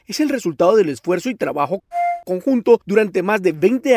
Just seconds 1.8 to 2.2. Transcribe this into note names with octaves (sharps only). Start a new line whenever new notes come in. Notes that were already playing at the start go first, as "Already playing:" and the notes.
F5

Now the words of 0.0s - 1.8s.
es el resultado del esfuerzo y trabajo